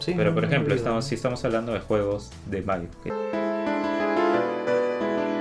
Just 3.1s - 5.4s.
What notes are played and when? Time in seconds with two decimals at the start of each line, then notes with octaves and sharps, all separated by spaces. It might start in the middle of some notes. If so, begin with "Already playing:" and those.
Already playing: G#3 A4 C5
3.33 G#3 E4
3.66 G#3 D4
3.84 E4
4.00 G#3 E4 G#4
4.16 F4 A4
4.33 B2 B4 D5
4.67 B2 B4 D5
5.01 G#3 E4
5.17 D4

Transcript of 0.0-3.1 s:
Sí, pero no, por no ejemplo, estamos, si estamos hablando de juegos de Mario que